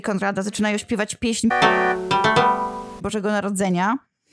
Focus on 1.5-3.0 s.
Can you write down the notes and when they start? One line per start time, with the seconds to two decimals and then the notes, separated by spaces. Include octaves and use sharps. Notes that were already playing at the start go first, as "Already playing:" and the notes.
Already playing: B3 F#4 B4 D5 G5
1.62 F#3 A3
2.11 G3
2.24 A3
2.36 G3 B3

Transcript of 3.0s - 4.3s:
Bożego Narodzenia.